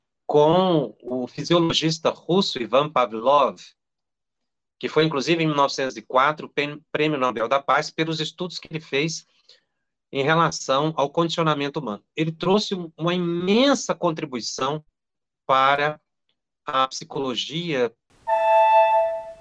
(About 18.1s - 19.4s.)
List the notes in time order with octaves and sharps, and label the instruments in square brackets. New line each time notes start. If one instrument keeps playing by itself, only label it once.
[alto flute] E5 [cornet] A5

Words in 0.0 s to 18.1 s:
com o fisiologista russo Ivan Pavlov, que foi inclusive em 1904 prêmio Nobel da Paz pelos estudos que ele fez em relação ao condicionamento humano. Ele trouxe uma imensa contribuição para a psicologia,